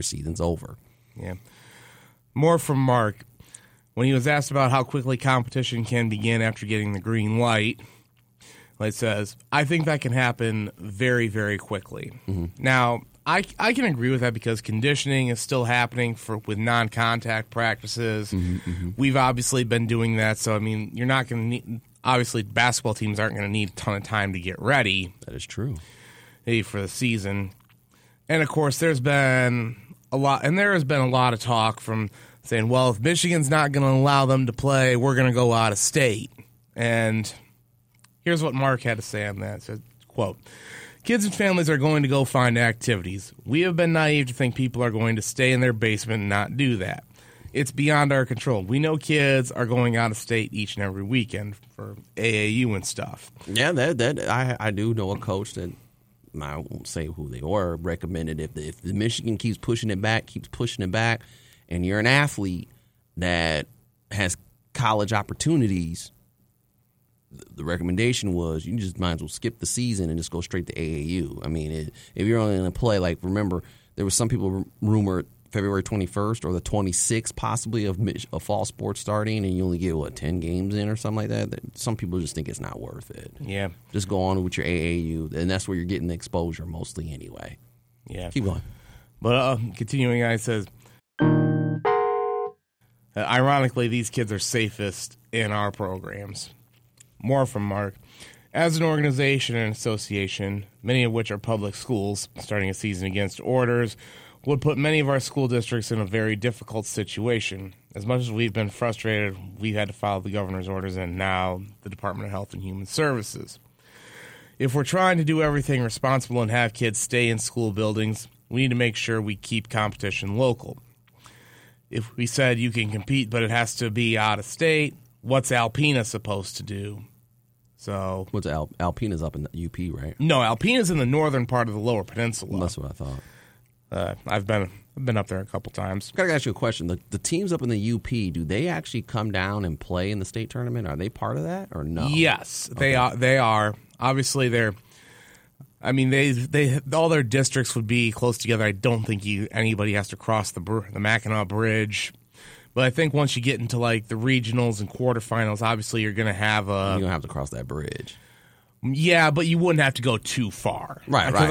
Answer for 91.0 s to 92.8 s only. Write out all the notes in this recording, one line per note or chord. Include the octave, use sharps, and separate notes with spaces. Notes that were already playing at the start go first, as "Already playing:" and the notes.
A#2 D#3 D4 G6
G#4 A#4 F#5 C6